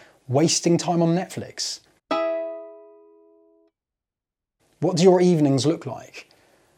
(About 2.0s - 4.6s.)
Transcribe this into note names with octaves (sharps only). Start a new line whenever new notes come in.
E4 G#4 E5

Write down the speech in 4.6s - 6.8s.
What do your evenings look like?